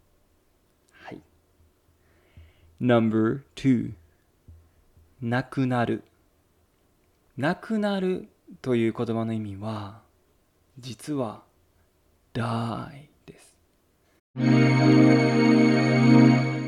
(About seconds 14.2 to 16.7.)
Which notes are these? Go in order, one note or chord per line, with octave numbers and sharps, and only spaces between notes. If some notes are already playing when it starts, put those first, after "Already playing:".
C3 A#3 D#4 C#7